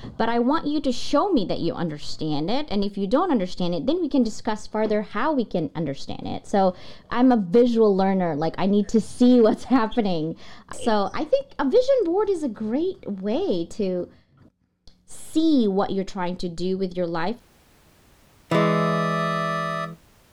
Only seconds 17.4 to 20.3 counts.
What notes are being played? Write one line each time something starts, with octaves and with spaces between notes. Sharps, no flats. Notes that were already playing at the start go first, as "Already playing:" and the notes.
E3 G#3 D5 E5 D#6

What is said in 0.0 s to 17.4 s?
But I want you to show me that you understand it. And if you don't understand it, then we can discuss further how we can understand it. So I'm a visual learner. Like I need to see what's happening. So I think a vision board is a great way to see what you're trying to do with your life.